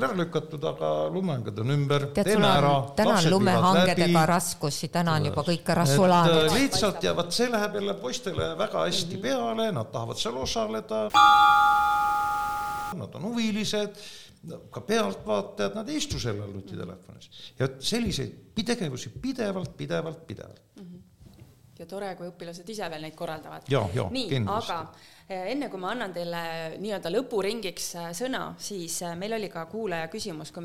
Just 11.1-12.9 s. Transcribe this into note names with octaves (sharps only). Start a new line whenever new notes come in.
G#5 D6 D#6 F6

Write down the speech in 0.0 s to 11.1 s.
ära lükatud, aga lumehanged on ümber, täna on lumehangedega raskusi, täna on juba kõik ära sulanud. Äh, lihtsalt ja vot see läheb jälle poistele väga hästi mhm. peale, nad tahavad seal osaleda,